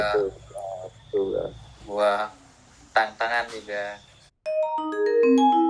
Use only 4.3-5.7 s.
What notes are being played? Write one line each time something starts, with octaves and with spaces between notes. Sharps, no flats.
D#5
A#5
D#4
G#4
A#4
C4
G#5
E4